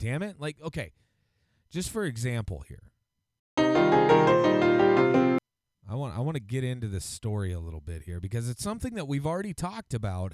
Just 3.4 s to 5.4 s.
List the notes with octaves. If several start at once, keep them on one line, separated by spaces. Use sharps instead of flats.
C3 D#4
D#3 G3 F4
C3 G#4
D#3 G3 A#4
A#2 C5
G3 D#4
A#2 F4
G3 G4
C3 F4
F3 C4